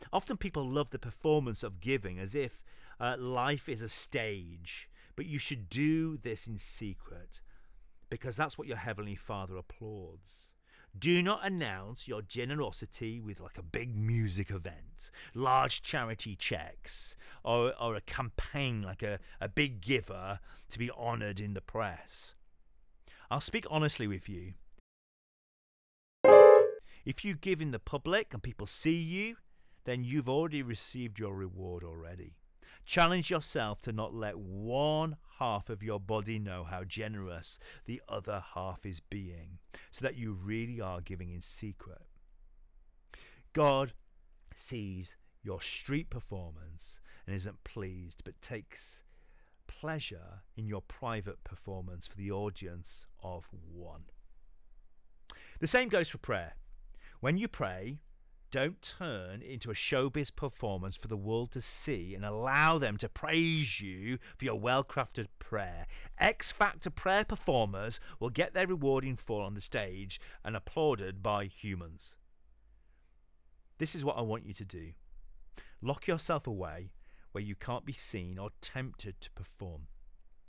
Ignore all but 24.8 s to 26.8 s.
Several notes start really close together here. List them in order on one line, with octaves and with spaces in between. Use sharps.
C5 G#4 D5 B4 A4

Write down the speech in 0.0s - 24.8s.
Often people love the performance of giving as if uh, life is a stage, but you should do this in secret because that's what your Heavenly Father applauds. Do not announce your generosity with like a big music event, large charity checks, or, or a campaign like a, a big giver to be honoured in the press. I'll speak honestly with you.